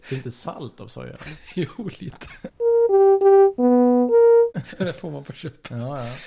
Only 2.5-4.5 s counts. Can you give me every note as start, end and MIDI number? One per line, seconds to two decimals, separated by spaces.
2.61 2.86 70
2.89 3.14 67
3.22 3.45 67
3.59 4.05 59
4.10 4.43 70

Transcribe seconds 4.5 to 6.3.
det får man på köpet. Ja, ja.